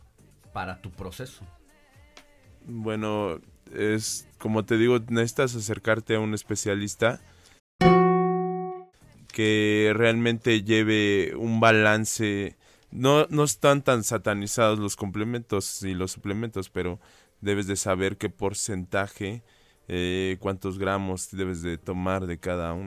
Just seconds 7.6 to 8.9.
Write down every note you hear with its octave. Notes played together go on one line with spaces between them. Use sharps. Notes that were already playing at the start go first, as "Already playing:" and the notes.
F3 F#4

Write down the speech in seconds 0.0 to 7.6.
para tu proceso? Bueno, es como te digo, necesitas acercarte a un especialista